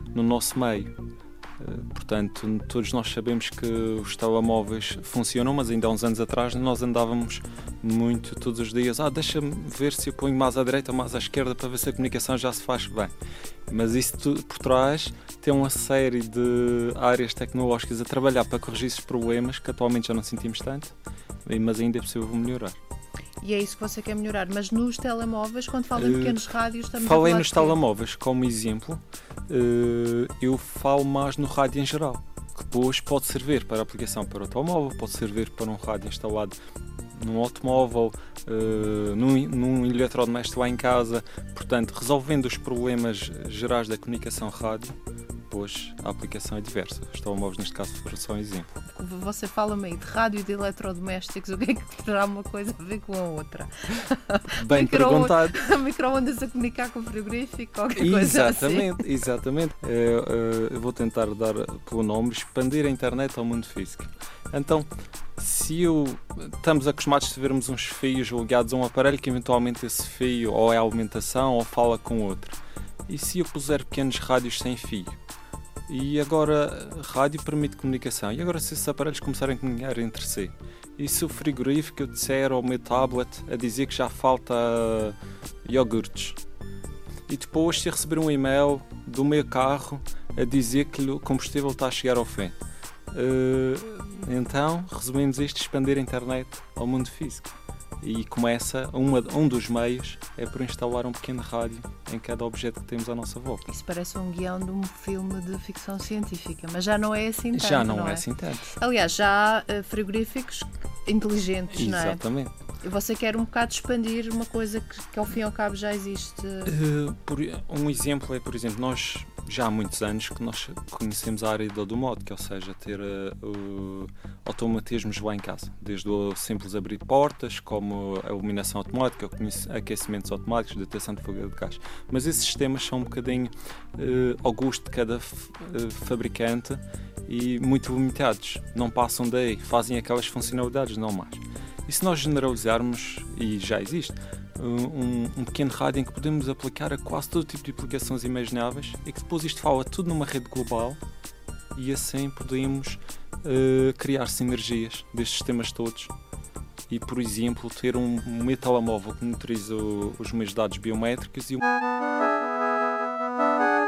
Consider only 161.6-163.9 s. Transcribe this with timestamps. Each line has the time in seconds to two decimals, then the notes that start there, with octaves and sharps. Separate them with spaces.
161.61 B3 G#5
161.80 B3 A5
162.00 D4 F#5
162.20 G#4 E5
162.41 B3
162.60 G#4
162.80 B3
162.99 B3
163.19 B3
163.39 D4 E5
163.59 G#4 F#5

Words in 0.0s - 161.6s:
no nosso meio. Eh, portanto, todos nós sabemos que os telemóveis funcionam, mas ainda há uns anos atrás nós andávamos muito todos os dias. Ah, deixa-me ver se eu ponho mais à direita mais à esquerda para ver se a comunicação já se faz bem. Mas isso tudo por trás tem uma série de áreas tecnológicas a trabalhar para corrigir esses problemas que atualmente já não sentimos tanto, mas ainda é possível melhorar. E é isso que você quer melhorar. Mas nos telemóveis, quando fala em pequenos uh, rádios, estamos Falei nos telemóveis como exemplo. Uh, eu falo mais no rádio em geral. Que depois pode servir para aplicação para o telemóvel, pode servir para um rádio instalado num automóvel, uh, num, num eletrodoméstico lá em casa. Portanto, resolvendo os problemas gerais da comunicação rádio, depois a aplicação é diversa. Os telemóveis, neste caso, foram só um exemplo. Você fala meio de rádio e de eletrodomésticos, o que é que terá uma coisa a ver com a outra? Bem Micro perguntado. Micro-ondas a comunicar com o frigorífico, qualquer coisa assim. Exatamente, exatamente. Eu, eu vou tentar dar pelo nome expandir a internet ao mundo físico. Então, se eu, estamos acostumados a vermos uns fios ligados a um aparelho que eventualmente esse fio ou é alimentação ou fala com outro. E se eu puser pequenos rádios sem fio? E agora, rádio permite comunicação. E agora, se esses aparelhos começarem a comunicar entre si? E se o frigorífico eu disser ao meu tablet a dizer que já falta iogurtes? E depois, se receber um e-mail do meu carro a dizer que o combustível está a chegar ao fim? Uh, então, resumimos isto: expandir a internet ao mundo físico e começa, uma, um dos meios é por instalar um pequeno rádio em cada objeto que temos à nossa volta. Isso parece um guião de um filme de ficção científica, mas já não é assim tanto. Já não, não é? é assim tanto. Aliás, já há uh, frigoríficos inteligentes, Exatamente. não é? Exatamente. E você quer um bocado expandir uma coisa que, que ao fim e ao cabo já existe? Uh, por, um exemplo é, por exemplo, nós já há muitos anos que nós conhecemos a área da domótica, ou seja, ter uh, automatismos lá em casa, desde o simples abrir portas, como a iluminação automática, aquecimentos automáticos, detecção de fuga de gás. Mas esses sistemas são um bocadinho uh, de cada uh, fabricante e muito limitados. Não passam daí, fazem aquelas funcionalidades, não mais. E se nós generalizarmos, e já existe, um, um, pequeno rádio em que podemos aplicar a quase todo tipo de aplicações imagináveis e que depois isto fala tudo numa rede global e assim podemos uh, criar sinergias destes sistemas todos e, por exemplo, ter um, um telemóvel que monitoriza os meus dados biométricos e o